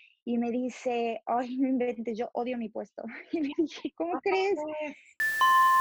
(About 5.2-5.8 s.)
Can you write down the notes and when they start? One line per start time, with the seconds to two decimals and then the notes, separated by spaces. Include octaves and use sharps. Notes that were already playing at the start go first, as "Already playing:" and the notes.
Already playing: A6
5.41 C6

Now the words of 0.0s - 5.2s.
Y me dice, ay, no inventes, yo odio mi puesto. Y le dije, ¿cómo crees?